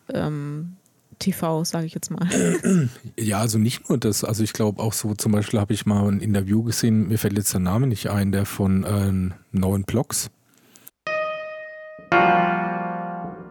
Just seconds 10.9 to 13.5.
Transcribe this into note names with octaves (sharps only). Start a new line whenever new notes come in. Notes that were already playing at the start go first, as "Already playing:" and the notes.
D#5
F3 G3 A#3 F4 F#4